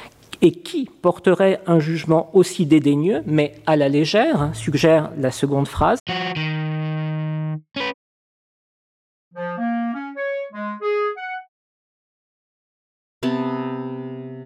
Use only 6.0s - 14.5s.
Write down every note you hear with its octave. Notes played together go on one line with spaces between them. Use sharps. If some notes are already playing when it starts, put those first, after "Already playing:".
F3 F#4
D#3
C#4 B4
F3
A#3
C#4
C#5
G#3
G#4
F#5
C3 B3 A5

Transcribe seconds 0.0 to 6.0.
Et qui porterait un jugement aussi dédaigneux, mais à la légère, suggère la seconde phrase,